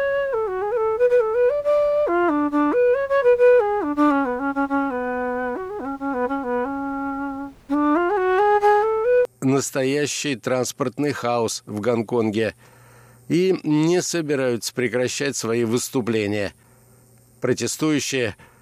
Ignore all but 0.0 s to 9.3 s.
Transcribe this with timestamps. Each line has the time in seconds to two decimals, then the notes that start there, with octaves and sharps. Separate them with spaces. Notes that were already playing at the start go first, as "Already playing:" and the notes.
Already playing: C#5
0.33 A4
0.47 F#4
0.62 G#4
0.71 B4
0.76 A4
0.98 B4
1.10 B4
1.20 A4
1.34 B4
1.49 D5
1.64 D5
2.07 F4
2.29 D4
2.51 D4
2.72 B4
2.94 C#5
3.09 C#5
3.23 B4
3.37 B4
3.60 G#4
3.82 D4
3.96 D4
4.10 C#4
4.25 B3
4.39 C#4
4.55 C#4
4.68 C#4
4.90 B3
5.56 F#4
5.70 G#4
5.80 B3
5.85 C#4
5.99 C#4
6.13 B3
6.28 C#4
6.43 B3
6.65 C#4
7.69 C#4
7.74 D4
7.96 F4
8.10 G#4
8.17 F#4
8.38 G#4
8.61 G#4
8.82 A4
9.04 B4